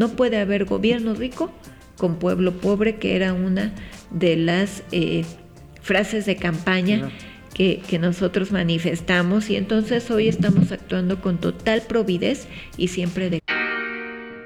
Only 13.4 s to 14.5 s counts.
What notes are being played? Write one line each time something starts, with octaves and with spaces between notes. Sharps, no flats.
A#3 D#4 F#4 G4 F#5